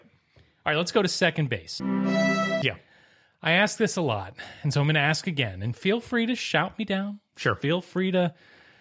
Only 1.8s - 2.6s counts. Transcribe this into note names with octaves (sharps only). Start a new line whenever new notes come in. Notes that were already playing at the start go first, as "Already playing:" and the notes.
Already playing: C3 E3 G3
E5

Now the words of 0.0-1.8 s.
All right, let's go to second base.